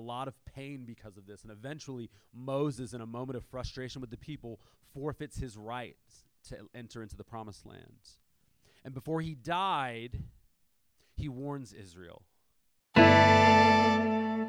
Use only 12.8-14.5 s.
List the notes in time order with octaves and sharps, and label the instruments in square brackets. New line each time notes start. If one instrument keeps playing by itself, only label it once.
[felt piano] G1 [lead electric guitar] A3 [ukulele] E4 B4 [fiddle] A4 D5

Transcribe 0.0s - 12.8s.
lot of pain because of this. And eventually, Moses, in a moment of frustration with the people, forfeits his right to enter into the promised land. And before he died, he warns Israel